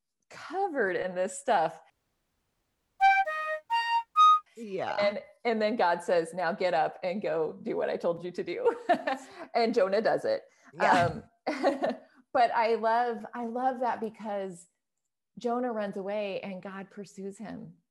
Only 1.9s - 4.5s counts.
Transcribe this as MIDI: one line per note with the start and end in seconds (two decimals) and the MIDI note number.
2.99 3.19 79
3.27 3.54 75
3.70 3.97 82
4.15 4.34 87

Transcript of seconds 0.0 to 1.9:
covered in this stuff.